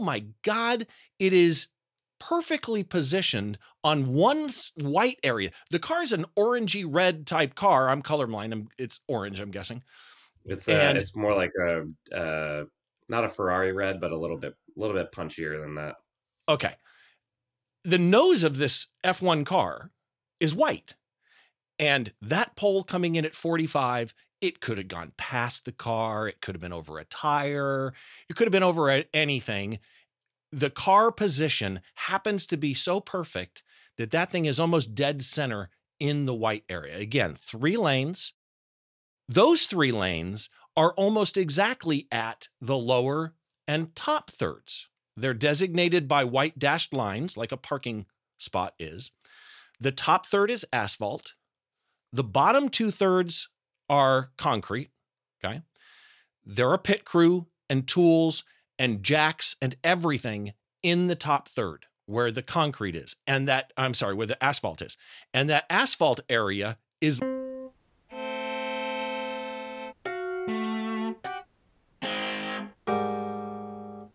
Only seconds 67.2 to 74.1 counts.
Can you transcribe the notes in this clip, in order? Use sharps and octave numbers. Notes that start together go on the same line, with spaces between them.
C4
A3 C4
F#4 F5
A3
F#4 G4
G#3 C4
G#2 G3 A#4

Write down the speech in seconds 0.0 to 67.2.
my God, it is perfectly positioned on one white area. The car is an orangey red type car. I'm colorblind. I'm, it's orange, I'm guessing. It's uh, and, it's more like a uh, not a Ferrari red, but a little bit a little bit punchier than that. Okay the nose of this F1 car is white. And that pole coming in at 45, it could have gone past the car. It could have been over a tire. It could have been over anything. The car position happens to be so perfect that that thing is almost dead center in the white area. Again, three lanes. Those three lanes are almost exactly at the lower and top thirds. They're designated by white dashed lines, like a parking spot is. The top third is asphalt. The bottom two thirds are concrete. Okay. There are pit crew and tools and jacks and everything in the top third where the concrete is. And that, I'm sorry, where the asphalt is. And that asphalt area is